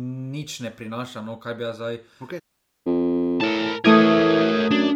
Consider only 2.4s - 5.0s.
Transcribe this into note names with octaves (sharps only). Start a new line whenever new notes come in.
F2
A2 A#4 A5
E3 A3 A#4 C#5 D#6 G#6
F#2 D4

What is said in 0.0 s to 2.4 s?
nič ne prinaša. No, kaj bi jaz zdaj Okej.